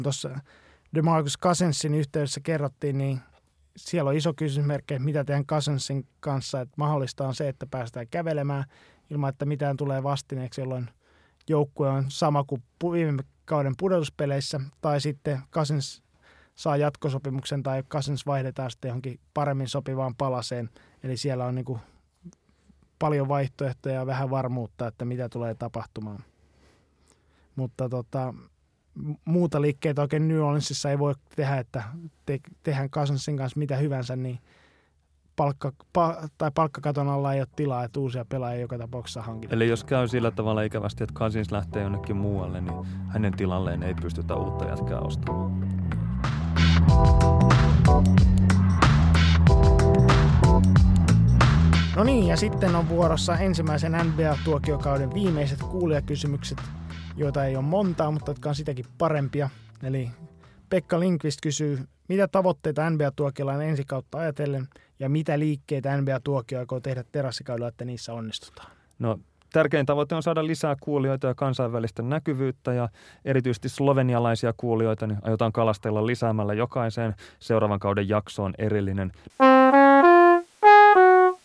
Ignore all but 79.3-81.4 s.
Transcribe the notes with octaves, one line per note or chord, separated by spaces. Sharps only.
C4
C#4
F4
G#4
F#4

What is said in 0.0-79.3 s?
tuossa DeMarcus Cousinsin yhteydessä kerrottiin, niin siellä on iso kysymysmerkki, että mitä tehdään Cousinsin kanssa, että mahdollista on se, että päästään kävelemään ilman, että mitään tulee vastineeksi, jolloin joukkue on sama kuin viime kauden pudotuspeleissä, tai sitten Cousins saa jatkosopimuksen tai Cousins vaihdetaan sitten johonkin paremmin sopivaan palaseen. Eli siellä on niin kuin paljon vaihtoehtoja ja vähän varmuutta, että mitä tulee tapahtumaan. Mutta tota, muuta liikkeitä oikein New Orleansissa ei voi tehdä, että te, tehdään Cousinsin kanssa mitä hyvänsä, niin palkka, pa, tai palkkakaton alla ei ole tilaa, että uusia pelaajia joka tapauksessa hankitaan. Eli jos käy sillä tavalla ikävästi, että Cousins lähtee jonnekin muualle, niin hänen tilalleen ei pystytä uutta jätkää ostamaan. No niin, ja sitten on vuorossa ensimmäisen NBA-tuokiokauden viimeiset kuulijakysymykset, joita ei ole montaa, mutta jotka on sitäkin parempia. Eli Pekka Linkvist kysyy, mitä tavoitteita NBA-tuokiolla on ensi kautta ajatellen ja mitä liikkeitä NBA-tuokio aikoo tehdä terassikaudella, että niissä onnistutaan? No tärkein tavoite on saada lisää kuulijoita ja kansainvälistä näkyvyyttä ja erityisesti slovenialaisia kuulijoita niin aiotaan kalastella lisäämällä jokaiseen seuraavan kauden jaksoon erillinen